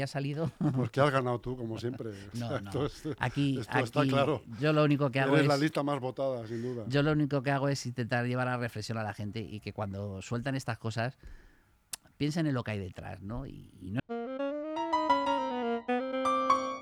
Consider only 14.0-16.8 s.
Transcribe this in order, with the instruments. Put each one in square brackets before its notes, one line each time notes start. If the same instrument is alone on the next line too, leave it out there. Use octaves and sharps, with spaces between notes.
[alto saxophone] A#3
C4
C#4
D4
D#4
[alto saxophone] E4 [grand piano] A#5
[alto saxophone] D#4 [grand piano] B5
[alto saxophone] C#4 [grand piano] B5
[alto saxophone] C#4 [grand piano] A#5
[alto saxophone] C4
B3
A#3
B3
C4
C4
[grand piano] D6
C#6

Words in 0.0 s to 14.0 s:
ha salido? Pues que has ganado tú, como siempre. No, no. aquí, está claro. Yo lo único que hago es... la lista más votada, sin duda. Yo lo único que hago es intentar llevar a reflexión a la gente y que cuando sueltan estas cosas piensen en lo que hay detrás, ¿no? Y, no